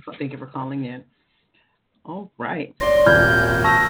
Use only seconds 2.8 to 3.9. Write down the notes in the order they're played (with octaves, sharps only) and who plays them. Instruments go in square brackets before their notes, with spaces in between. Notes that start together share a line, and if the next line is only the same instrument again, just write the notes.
[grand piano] C#5 D5 [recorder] C6 [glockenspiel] A#6
[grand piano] D#1 G#1 [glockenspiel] B5 F6 G#6 [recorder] G6
[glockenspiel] A5 C#6 E6 [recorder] A#6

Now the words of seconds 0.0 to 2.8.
Thank you for calling in. All right.